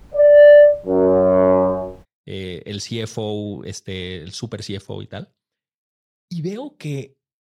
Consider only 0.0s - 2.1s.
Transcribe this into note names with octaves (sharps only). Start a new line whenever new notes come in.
D5
F#2